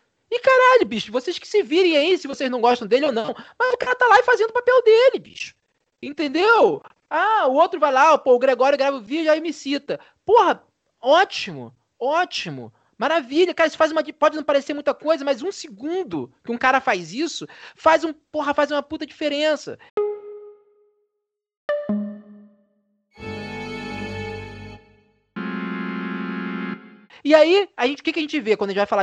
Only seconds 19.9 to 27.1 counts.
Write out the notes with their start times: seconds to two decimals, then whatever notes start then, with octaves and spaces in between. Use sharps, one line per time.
19.97 G#4
21.69 D5
21.89 G#3
23.17 G1 G#3 A4 G#5 C#7
25.36 F#3 G#3 A3 C4 F4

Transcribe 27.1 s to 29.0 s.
E aí, a gente, o que, que a gente vê quando a gente vai falar